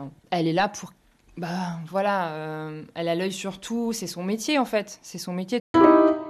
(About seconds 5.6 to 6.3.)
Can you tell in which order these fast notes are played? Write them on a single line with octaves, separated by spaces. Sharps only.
E4 E5 G4 D#4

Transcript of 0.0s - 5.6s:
elle est là pour bah voilà, elle a l'œil sur tout, c'est son métier en fait, c'est son métier